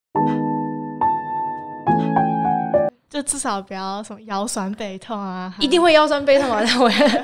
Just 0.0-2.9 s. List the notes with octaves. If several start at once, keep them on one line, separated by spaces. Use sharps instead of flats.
D#3 G#3 B3 A5
A5
E3 A3 C#4 G#5
G5
F#5
D5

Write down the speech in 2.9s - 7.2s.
就至少不要什么腰酸背痛啊，一定会腰酸背痛啊， 但我